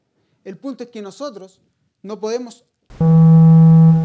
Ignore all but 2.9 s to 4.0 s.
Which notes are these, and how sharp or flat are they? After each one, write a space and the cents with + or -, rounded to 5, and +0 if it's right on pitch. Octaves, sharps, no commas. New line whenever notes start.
E3 -25